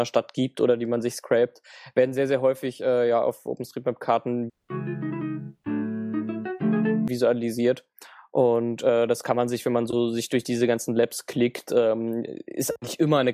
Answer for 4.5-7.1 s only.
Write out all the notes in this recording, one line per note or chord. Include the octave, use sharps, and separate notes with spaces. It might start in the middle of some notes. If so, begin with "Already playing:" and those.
C#3 E3 G#3 F#4
F4
D#4
E4
D#4
A2 F#3 A3 D4
D#4
E4
F#4
D3 F3 A3 G4
G#4
A4